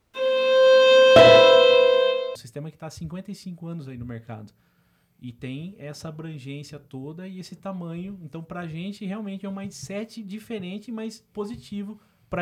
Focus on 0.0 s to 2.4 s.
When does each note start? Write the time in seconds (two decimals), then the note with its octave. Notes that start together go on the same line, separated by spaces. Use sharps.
0.20 C5
1.16 B4 E5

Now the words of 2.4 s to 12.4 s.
sistema que está há 55 anos aí no mercado e tem essa abrangência toda e esse tamanho. Então, para a gente, realmente é um mindset diferente, mas positivo para